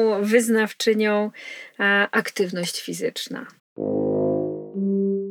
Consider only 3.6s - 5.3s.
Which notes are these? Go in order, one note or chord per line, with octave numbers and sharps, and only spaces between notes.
G#1
G3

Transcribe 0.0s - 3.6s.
wyznawczynią, aktywność fizyczna.